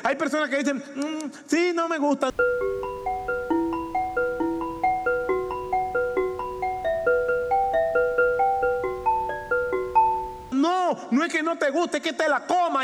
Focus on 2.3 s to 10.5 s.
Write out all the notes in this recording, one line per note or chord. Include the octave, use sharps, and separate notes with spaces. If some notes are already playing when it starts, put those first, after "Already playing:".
B4
G4
B5
F#5
B4
E4
B5
F#5
B4
E4
B5
F#5
B4
F#4
B5
F#5
B4
F#4
B5
F#5
E5
B4
B4
G5
E5
B4
B4
G5
B4
F#4
A5
D5
B4
F#4
A5